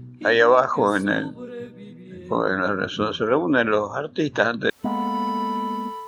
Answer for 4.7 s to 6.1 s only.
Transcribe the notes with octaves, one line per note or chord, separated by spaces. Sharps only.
G#3 A#3 B3 A4 B5